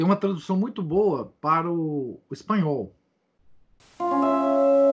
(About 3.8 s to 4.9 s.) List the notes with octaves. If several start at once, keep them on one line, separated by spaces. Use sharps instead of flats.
F4
C#4
E5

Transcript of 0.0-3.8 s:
uma tradução muito boa para o, o espanhol.